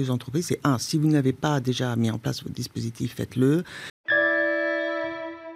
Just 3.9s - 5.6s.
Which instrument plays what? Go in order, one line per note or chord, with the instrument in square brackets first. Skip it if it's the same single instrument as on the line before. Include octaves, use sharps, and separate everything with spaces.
[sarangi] E4 [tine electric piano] D5 G#6 A6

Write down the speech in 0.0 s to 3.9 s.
aux entreprises. C'est un, si vous n'avez pas déjà mis en place votre dispositif, faites-le.